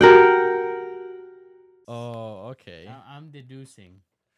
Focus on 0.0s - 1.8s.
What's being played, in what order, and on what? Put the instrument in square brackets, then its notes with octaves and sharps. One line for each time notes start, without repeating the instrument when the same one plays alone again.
[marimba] F#4 G4 [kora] A#4 F#5 G5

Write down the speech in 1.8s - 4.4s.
oh, okay. I- I'm deducing.